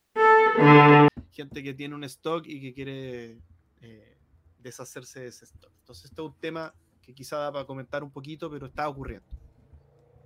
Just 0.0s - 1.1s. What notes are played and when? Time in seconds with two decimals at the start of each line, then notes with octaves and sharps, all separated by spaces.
0.17 A4
0.58 D3